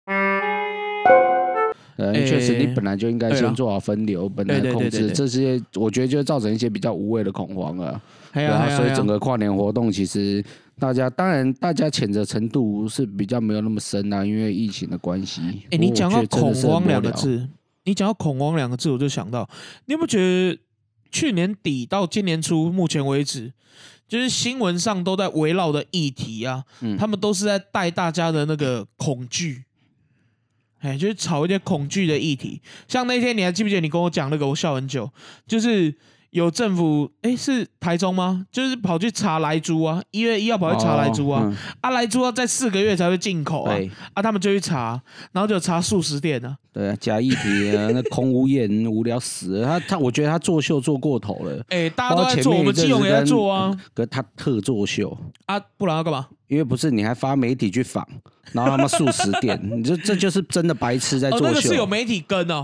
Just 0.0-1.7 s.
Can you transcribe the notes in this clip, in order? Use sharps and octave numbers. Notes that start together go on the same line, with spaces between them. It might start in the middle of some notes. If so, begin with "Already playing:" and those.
G3
G#4
C5 F#5
A4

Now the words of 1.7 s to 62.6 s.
呃，确实，你本来就应该先做好分流，本来控制这些，我觉得就造成一些比较无谓的恐慌啊。对啊，所以整个跨年活动，其实大家当然大家谴责程度是比较没有那么深啊，因为疫情的关系。哎，你讲到恐慌两个字，你讲到恐慌两个字，我就想到，你有没有觉得去年底到今年初，目前为止，就是新闻上都在围绕的议题啊，他们都是在带大家的那个恐惧。哎，就是炒一些恐惧的议题，像那天你还记不记得你跟我讲那个，我笑很久，就是。有政府哎，是台中吗？就是跑去查莱猪啊，一月一号跑去查莱猪啊，啊莱猪要在四个月才会进口啊，啊他们就去查，然后就查素食店啊。对啊，假议题啊， 那空无言无聊死了。他他，我觉得他作秀做过头了。哎，大家都在做，我们基隆也在做啊。可他特作秀啊，不然要干嘛？因为不是你还发媒体去访，然后他们素食店， 你这这就是真的白痴在作秀。那个是有媒体跟哦。